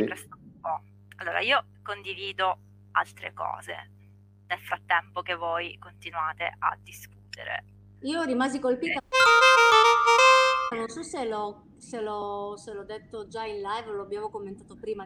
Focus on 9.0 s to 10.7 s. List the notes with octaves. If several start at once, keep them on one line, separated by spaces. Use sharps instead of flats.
C5
F6
A#4 D#6
C5
A#4
A4 D6
A#4
A#4
C5 C6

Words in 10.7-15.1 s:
non so se l'ho, se, l'ho, se l'ho detto già in live, lo abbiamo commentato prima